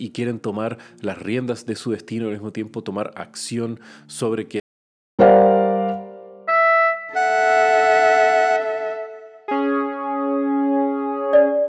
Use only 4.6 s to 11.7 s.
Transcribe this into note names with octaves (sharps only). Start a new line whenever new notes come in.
G3 A#4 C5 D5 F5 F#5
E5
A4 E5 F#5
C#4 G#4
D5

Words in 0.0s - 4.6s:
y quieren tomar las riendas de su destino al mismo tiempo tomar acción sobre qué